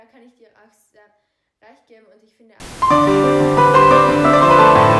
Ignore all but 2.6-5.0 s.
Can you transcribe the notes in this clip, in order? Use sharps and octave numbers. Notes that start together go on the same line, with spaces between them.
C6
D3 D5 D6
G3
C4
D3
D3 B4 B5
G3 C5 C6
C4 D5 D6
D3
C4 E5 E6
D5 D6
F3 C5 C6
B4 B5
A3 A4 A5
A2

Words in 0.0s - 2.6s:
da kann ich dir auch sehr recht geben und ich finde